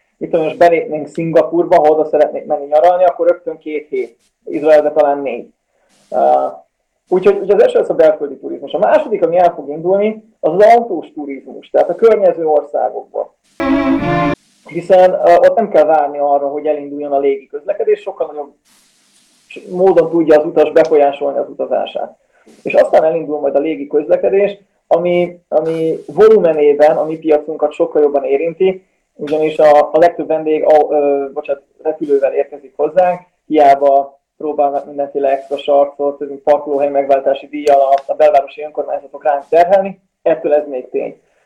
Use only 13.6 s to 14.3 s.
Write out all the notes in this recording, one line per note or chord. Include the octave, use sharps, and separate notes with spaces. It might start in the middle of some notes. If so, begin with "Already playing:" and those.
Already playing: C#4 E4
C#3 E3 D4 F4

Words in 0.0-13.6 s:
mit tudom, most belépnénk Szingapurba, ha oda szeretnék menni nyaralni, akkor rögtön két hét, Izraelbe talán négy. Uh, úgyhogy úgy az első az a belföldi turizmus. A második, ami el fog indulni, az az autós turizmus, tehát a környező országokban.